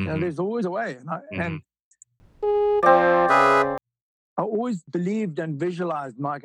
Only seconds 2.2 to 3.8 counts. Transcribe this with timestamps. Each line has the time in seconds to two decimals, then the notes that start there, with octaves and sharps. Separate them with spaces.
2.43 G#4
2.83 F3 C4 D5
3.29 C#3 G#4 B4 E5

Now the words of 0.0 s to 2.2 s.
You know, mm-hmm. there's always a way. And I, mm-hmm. and